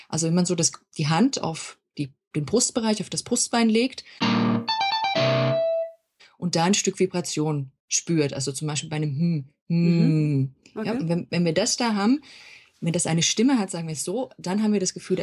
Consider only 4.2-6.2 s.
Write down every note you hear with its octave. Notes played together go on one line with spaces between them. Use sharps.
A#2 G3 A#3 D4 A#5
A5
G5
A5
G5
C3 G3 A#3 D4 E5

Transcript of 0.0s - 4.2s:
Also wenn man so das, die Hand auf die, den Brustbereich, auf das Brustbein legt